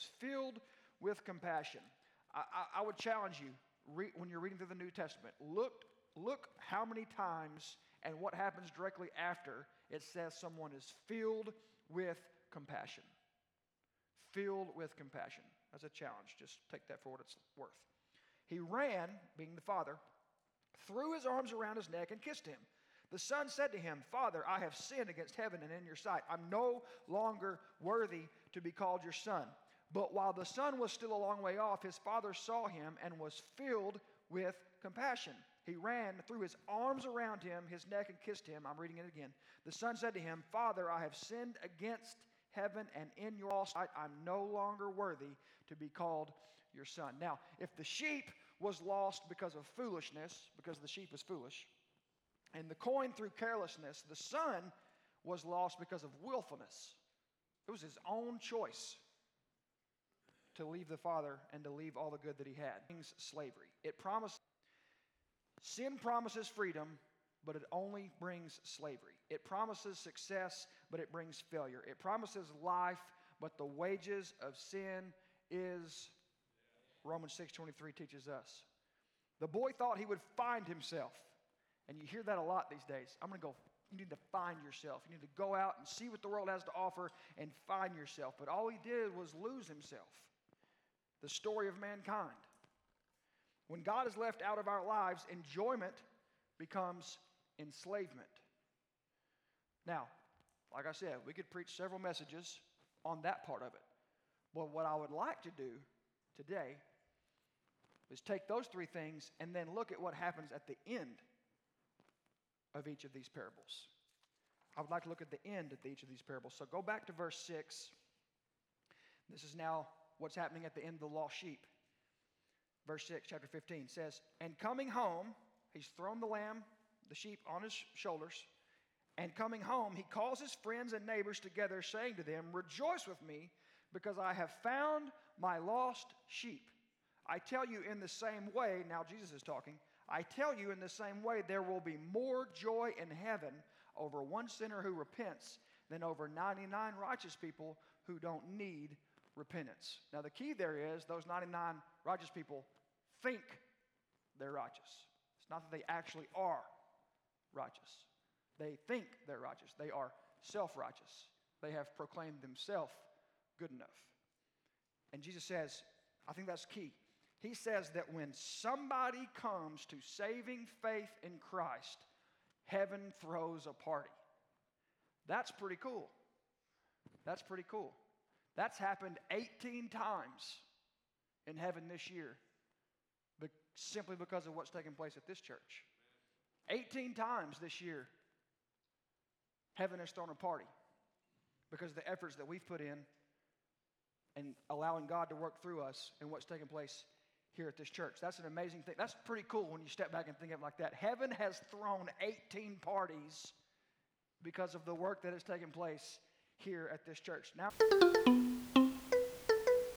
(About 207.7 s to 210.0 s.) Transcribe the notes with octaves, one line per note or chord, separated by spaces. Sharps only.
A4
G4
F4
A4
B3
C4
B4
A4
B4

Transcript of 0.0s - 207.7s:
filled with compassion. I, I, I would challenge you re, when you're reading through the New Testament, look, look how many times and what happens directly after it says someone is filled with compassion. Filled with compassion. That's a challenge. Just take that for what it's worth. He ran, being the father, threw his arms around his neck and kissed him. The son said to him, Father, I have sinned against heaven and in your sight. I'm no longer worthy to be called your son. But while the son was still a long way off, his father saw him and was filled with compassion. He ran, threw his arms around him, his neck, and kissed him. I'm reading it again. The son said to him, Father, I have sinned against heaven and in your sight. I'm no longer worthy to be called your son. Now, if the sheep was lost because of foolishness, because the sheep is foolish, and the coin through carelessness. The son was lost because of willfulness. It was his own choice to leave the father and to leave all the good that he had. Brings slavery. It promised sin promises freedom, but it only brings slavery. It promises success, but it brings failure. It promises life, but the wages of sin is Romans 6:23 teaches us. The boy thought he would find himself. And you hear that a lot these days. I'm going to go. You need to find yourself. You need to go out and see what the world has to offer and find yourself. But all he did was lose himself. The story of mankind. When God is left out of our lives, enjoyment becomes enslavement. Now, like I said, we could preach several messages on that part of it. But what I would like to do today is take those three things and then look at what happens at the end of each of these parables. I would like to look at the end of each of these parables. So go back to verse 6. This is now what's happening at the end of the lost sheep. Verse 6, chapter 15 says, And coming home, he's thrown the lamb, the sheep, on his shoulders. And coming home, he calls his friends and neighbors together, saying to them, Rejoice with me, because I have found my lost sheep. I tell you in the same way, now Jesus is talking, I tell you, in the same way, there will be more joy in heaven over one sinner who repents than over 99 righteous people who don't need repentance. Now, the key there is those 99 righteous people think they're righteous. It's not that they actually are righteous, they think they're righteous. They are self righteous. They have proclaimed themselves good enough. And Jesus says, I think that's key he says that when somebody comes to saving faith in Christ, heaven throws a party. That's pretty cool. That's pretty cool. That's happened 18 times in heaven this year, but simply because of what's taking place at this church. 18 times this year, heaven has thrown a party because of the efforts that we've put in and allowing God to work through us and what's taking place here at this church. That's an amazing thing. That's pretty cool when you step back and think of it like that. Heaven has thrown 18 parties because of the work that has taken place here at this church. Now